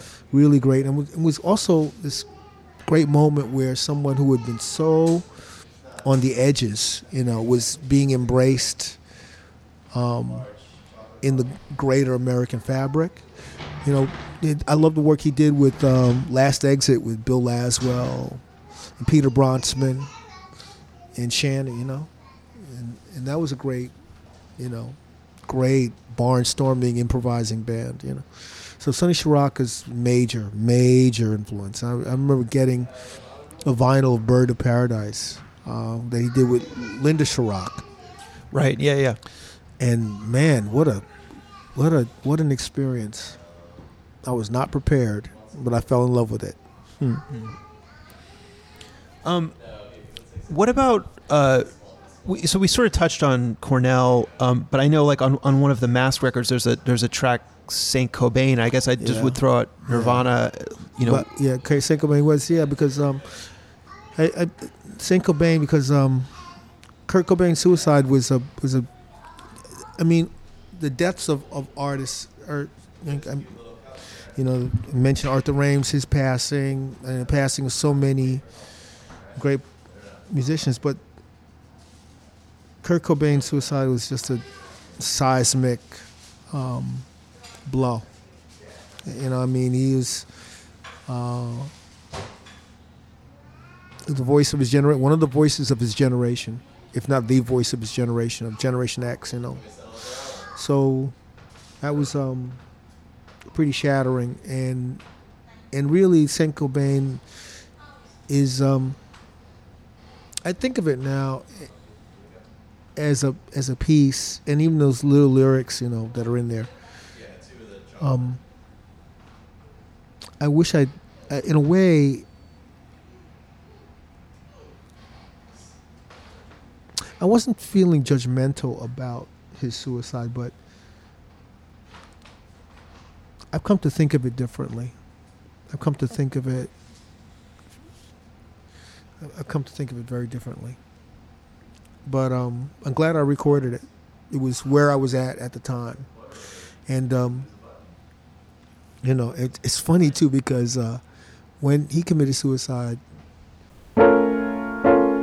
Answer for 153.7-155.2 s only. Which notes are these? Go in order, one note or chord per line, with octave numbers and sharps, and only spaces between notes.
A3 C#4 F4 A#4 C#5
A3 C#4 F4 A#4 C#5